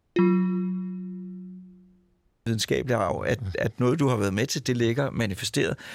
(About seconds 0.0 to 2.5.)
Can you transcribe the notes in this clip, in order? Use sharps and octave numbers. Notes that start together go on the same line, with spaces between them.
F#3 F4